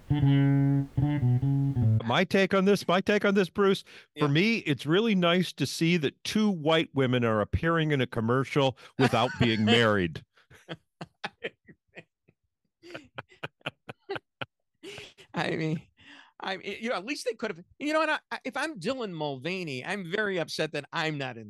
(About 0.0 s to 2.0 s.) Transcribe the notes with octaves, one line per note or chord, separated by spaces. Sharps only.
D3
C#3
C#3
D3
B2
C#3
B2
A2